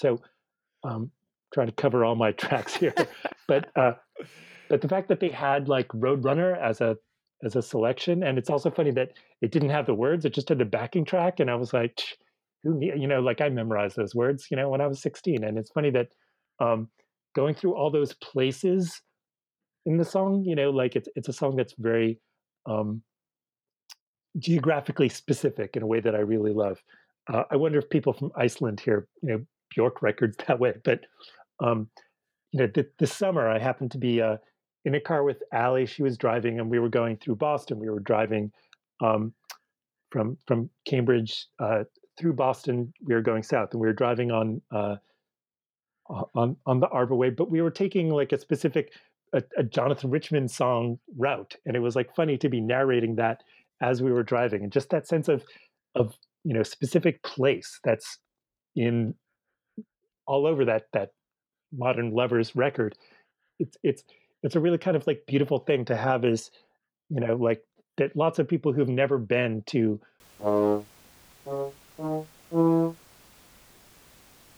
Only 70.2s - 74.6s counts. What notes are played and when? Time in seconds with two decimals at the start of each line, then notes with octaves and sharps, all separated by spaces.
70.42 G#2
71.47 C#3
72.00 D#3
72.53 E3